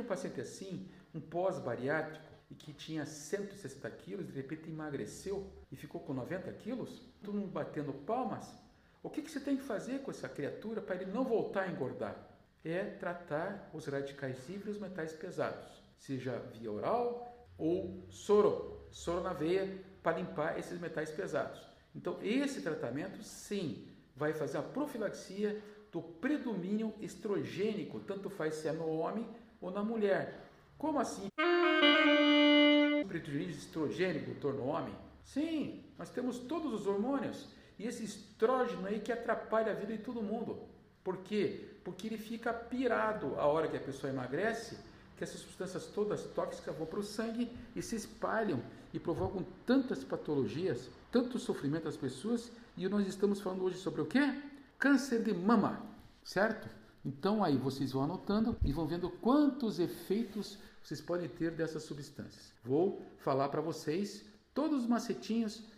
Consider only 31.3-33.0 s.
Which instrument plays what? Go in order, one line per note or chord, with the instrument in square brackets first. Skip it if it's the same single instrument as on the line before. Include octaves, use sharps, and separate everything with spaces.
[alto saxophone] D#4
F4
D#4
D4
D#4
D4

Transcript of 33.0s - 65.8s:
prejuízo estrogênico torna o homem? Sim, nós temos todos os hormônios e esse estrógeno aí que atrapalha a vida de todo mundo. Por quê? Porque ele fica pirado a hora que a pessoa emagrece, que essas substâncias todas tóxicas vão para o sangue e se espalham e provocam tantas patologias, tanto sofrimento às pessoas. E nós estamos falando hoje sobre o quê? Câncer de mama, certo? Então aí vocês vão anotando e vão vendo quantos efeitos vocês podem ter dessas substâncias. Vou falar para vocês todos os macetinhos